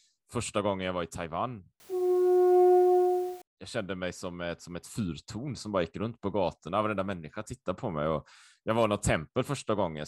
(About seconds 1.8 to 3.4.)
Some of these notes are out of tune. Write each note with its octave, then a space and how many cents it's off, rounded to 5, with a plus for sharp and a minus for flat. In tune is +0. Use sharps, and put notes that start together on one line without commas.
F#4 -40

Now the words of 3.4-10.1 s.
Jag kände mig som ett, som ett fyrtorn som bara gick runt på gatorna. Varenda människa tittade på mig. Och jag var i något tempel första gången jag